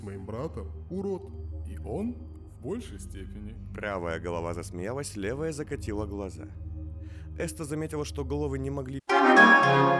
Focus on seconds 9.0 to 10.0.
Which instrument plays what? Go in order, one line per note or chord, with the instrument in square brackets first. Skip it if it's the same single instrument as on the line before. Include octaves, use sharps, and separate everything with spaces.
[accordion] C#4 F4 [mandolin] G4
[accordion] C4 D#4
[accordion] G3 A#3 [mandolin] C#5 G#5
[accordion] C#3 F3 [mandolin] F4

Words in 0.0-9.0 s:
моим братом урод. И он в большей степени. Правая голова засмеялась, левая закатила глаза. Эста заметила, что головы не могли